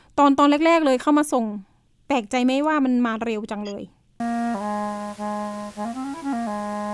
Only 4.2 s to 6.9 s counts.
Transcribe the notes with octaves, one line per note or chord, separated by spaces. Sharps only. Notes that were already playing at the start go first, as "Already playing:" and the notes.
Already playing: A#3
G3
G#3
G#3
G#3
A#3
C4
C#4
E4
C#4
A#3
G#3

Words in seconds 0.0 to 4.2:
ตอนตอนแรก ๆ เลยเข้ามาส่งแปลกใจไหมว่ามันมาเร็วจังเลย